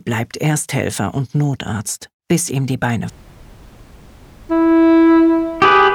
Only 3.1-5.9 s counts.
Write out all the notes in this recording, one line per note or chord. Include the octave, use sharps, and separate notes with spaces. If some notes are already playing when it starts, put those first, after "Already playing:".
E4
G4 G#4 B4